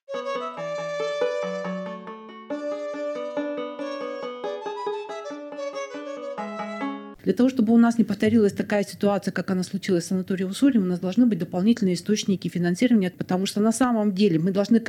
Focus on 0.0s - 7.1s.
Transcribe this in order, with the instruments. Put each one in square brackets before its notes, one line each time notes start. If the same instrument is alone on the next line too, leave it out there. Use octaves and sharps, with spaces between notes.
[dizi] C#5
[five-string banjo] B3
[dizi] C#5
[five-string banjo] B3
[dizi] E5
E5
[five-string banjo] E3 [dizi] D5
[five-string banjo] E3
A4
B4
F#3
F#3
A3
A3
F#4
[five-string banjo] D4 [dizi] D5
[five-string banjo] G#4
D4
B3
D4
B3
[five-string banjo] D4 [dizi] C#5
[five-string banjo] B3
B3
[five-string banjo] G#4 [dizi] D5
[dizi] A5
[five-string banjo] G#4
[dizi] B5
[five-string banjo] G#4
[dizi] A5
[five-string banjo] G#4 [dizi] E5
[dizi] D5
[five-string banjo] D4
[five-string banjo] D4 [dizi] C#5
[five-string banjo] G#4 [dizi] C#5
[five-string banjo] D4 [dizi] B4
[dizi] C#5
[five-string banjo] B3 [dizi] C#5
[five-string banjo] G#3 [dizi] E5
[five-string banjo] G#3
C#4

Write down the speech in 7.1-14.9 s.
Для того, чтобы у нас не повторилась такая ситуация, как она случилась в санатории Уссури, у нас должны быть дополнительные источники финансирования, потому что на самом деле мы должны к